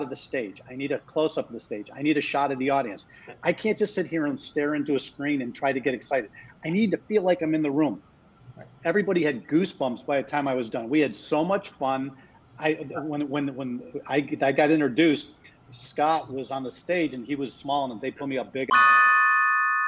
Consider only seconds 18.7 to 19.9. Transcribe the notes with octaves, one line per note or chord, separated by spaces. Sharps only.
C6 C#6 D#6 F#6 A6 D#7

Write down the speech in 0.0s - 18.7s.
of the stage. I need a close up of the stage. I need a shot of the audience. I can't just sit here and stare into a screen and try to get excited. I need to feel like I'm in the room. Everybody had goosebumps by the time I was done. We had so much fun. I when when when I, I got introduced, Scott was on the stage and he was small and they put me up big